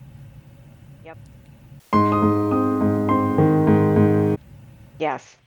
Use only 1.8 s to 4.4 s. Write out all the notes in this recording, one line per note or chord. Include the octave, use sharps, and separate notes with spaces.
G#2 C6
D#6
G#2
C4 D#6
G#2
C4 C6
D#3
G#2
G#2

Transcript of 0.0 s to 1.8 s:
Yep.